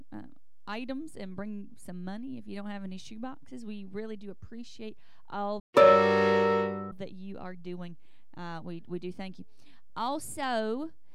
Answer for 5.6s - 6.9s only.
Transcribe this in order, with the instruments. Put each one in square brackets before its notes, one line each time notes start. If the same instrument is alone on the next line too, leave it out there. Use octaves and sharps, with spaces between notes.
[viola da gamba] G2 G3 F#4 [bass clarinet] A#4 [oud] C#5 D5 [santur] E6